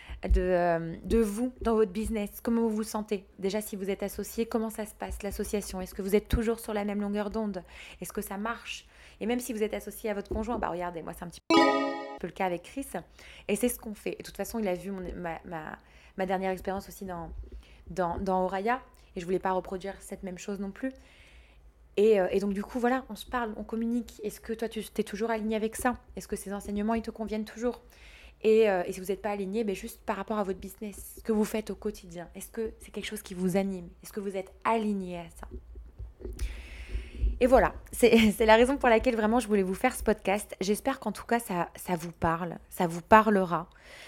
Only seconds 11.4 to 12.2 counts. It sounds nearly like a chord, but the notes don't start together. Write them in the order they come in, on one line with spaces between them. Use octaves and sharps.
E4 G#4 C#4 D#5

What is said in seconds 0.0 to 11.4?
de, de vous dans votre business. Comment vous vous sentez? Déjà, si vous êtes associé, comment ça se passe, l'association? Est-ce que vous êtes toujours sur la même longueur d'onde? Est-ce que ça marche? Et même si vous êtes associé à votre conjoint, bah regardez, moi c'est un petit